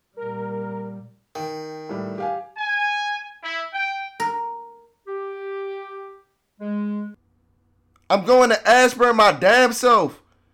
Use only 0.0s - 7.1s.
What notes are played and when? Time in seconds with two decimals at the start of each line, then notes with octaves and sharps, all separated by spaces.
0.17 A#2 G3 A#4
1.35 D#3 G5
1.89 A2 G3
2.18 G4 F5 G#5
2.57 G#5
3.43 E4
3.73 G5
4.20 A#4
5.07 G4
6.60 G#3